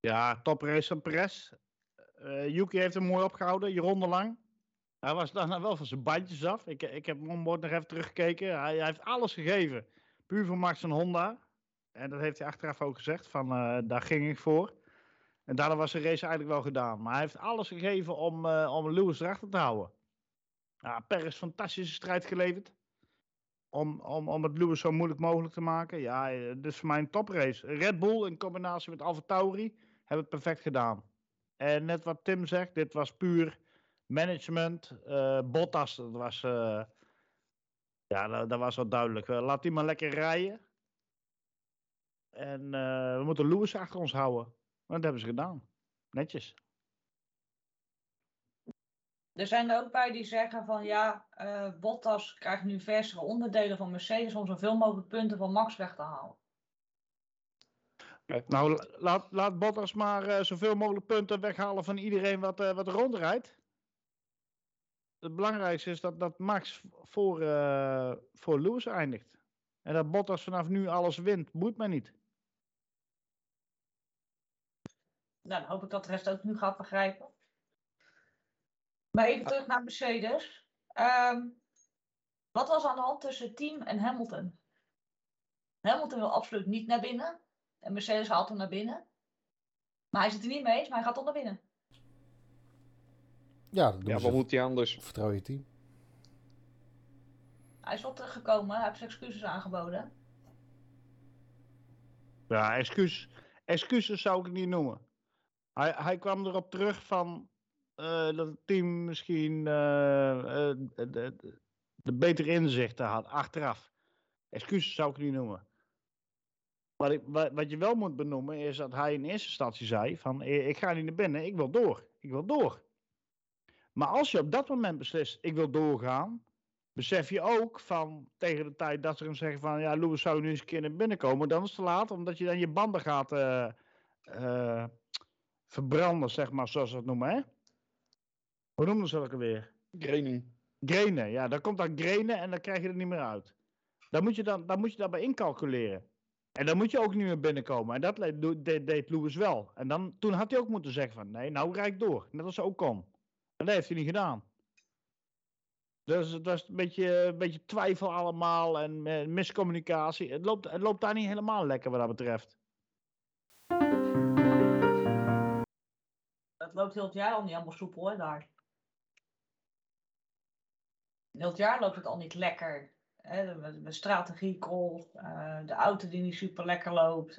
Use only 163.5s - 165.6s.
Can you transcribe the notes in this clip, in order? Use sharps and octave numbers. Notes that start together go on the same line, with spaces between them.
F4
D4
G3 C4
C3
C3 D4
C4
D4
G3
G3 A#4
A#2
A#2